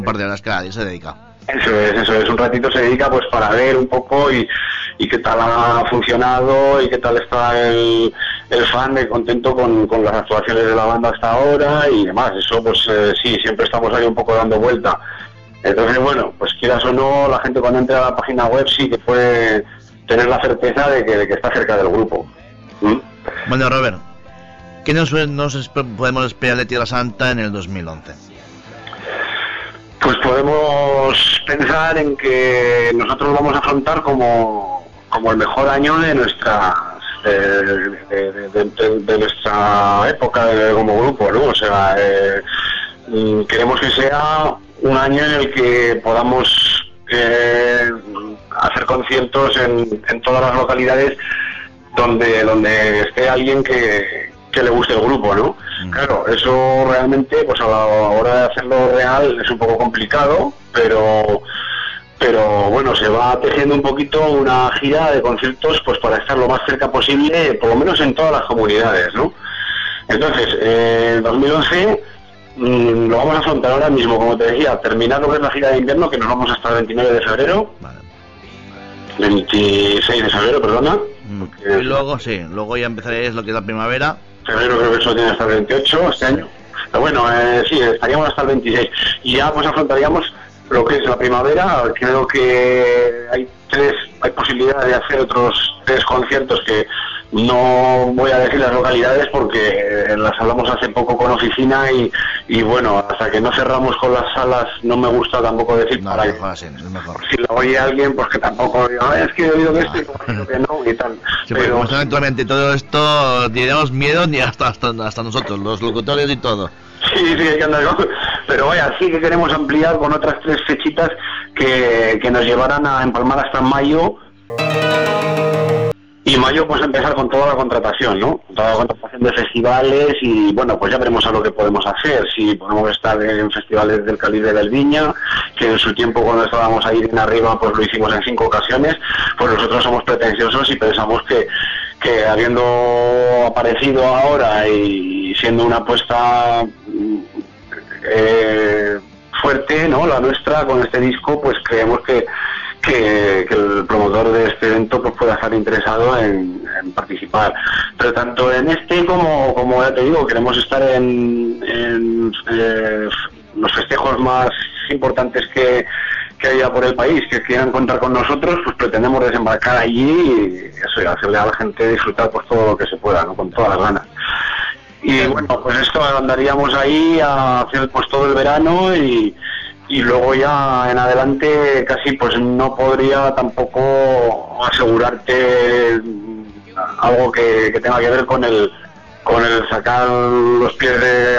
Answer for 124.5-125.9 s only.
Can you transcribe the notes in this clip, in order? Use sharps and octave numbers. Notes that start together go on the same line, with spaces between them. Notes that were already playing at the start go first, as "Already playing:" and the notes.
Already playing: A#2
D#3 E5
D#3 D#5
B4
B3 A#4
G#3
D#3
D#3
A#2
A#2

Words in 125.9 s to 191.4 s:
Y mayo, pues empezar con toda la contratación, ¿no? Toda la contratación de festivales y, bueno, pues ya veremos a lo que podemos hacer. Si podemos estar en festivales del calibre del Viña, que en su tiempo cuando estábamos ahí en arriba, pues lo hicimos en cinco ocasiones, pues nosotros somos pretenciosos y pensamos que, que habiendo aparecido ahora y siendo una apuesta eh, fuerte, ¿no? La nuestra con este disco, pues creemos que, que, el promotor de este evento pues pueda estar interesado en, participar. Pero tanto en este como, como ya te digo, queremos estar en, eh, los festejos más importantes que, haya por el país, que quieran contar con nosotros, pues pretendemos desembarcar allí y eso, hacerle a la gente disfrutar pues todo lo que se pueda, ¿no? Con todas las ganas. Y bueno, pues esto andaríamos ahí a hacer pues todo el verano y, y luego ya en adelante casi pues no podría tampoco asegurarte algo que, que tenga que ver con el con el sacar los pies de